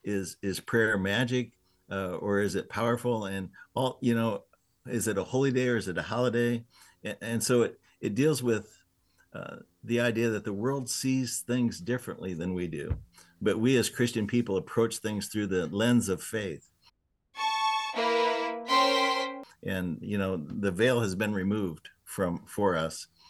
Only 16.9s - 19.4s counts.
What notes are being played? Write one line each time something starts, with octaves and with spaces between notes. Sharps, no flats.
A5 C#6
A#3 E4 B4
C#4 A#4 C5 G5 C6 B6